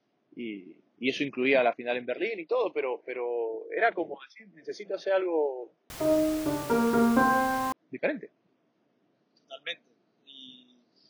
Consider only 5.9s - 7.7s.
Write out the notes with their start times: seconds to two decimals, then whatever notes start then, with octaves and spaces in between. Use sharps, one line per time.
6.00 D#4 D#5
6.46 D4 D5
6.70 A#3 A#4
6.93 A#3 A#4
7.16 C4 C5